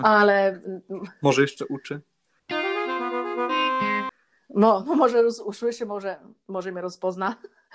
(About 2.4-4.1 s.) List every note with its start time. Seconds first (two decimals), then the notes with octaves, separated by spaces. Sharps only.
2.51 D#4 F4
2.63 G4
2.76 G#4
2.87 C4 C5
2.99 B3 B4
3.11 B3 B4
3.24 G#4
3.37 B3 B4
3.49 C4 D#4 C5
3.81 G#3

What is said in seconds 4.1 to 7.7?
no, no może usłyszy, może, może mnie rozpozna,